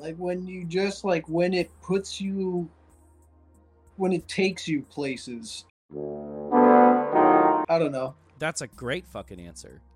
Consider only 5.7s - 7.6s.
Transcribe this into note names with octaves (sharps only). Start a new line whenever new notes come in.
D2
D2 G2 D3 B3
A2 D#3 F#3 D#4 F4 G4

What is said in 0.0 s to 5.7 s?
Like when you just like when it puts you, when it takes you places.